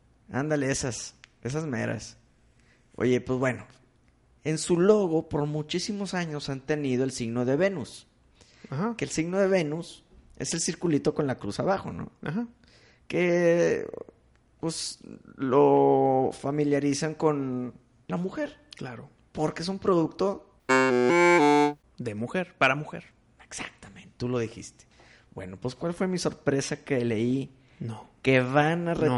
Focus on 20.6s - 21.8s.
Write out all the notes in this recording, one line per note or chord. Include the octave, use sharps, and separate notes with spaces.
C3
B2
F3
D3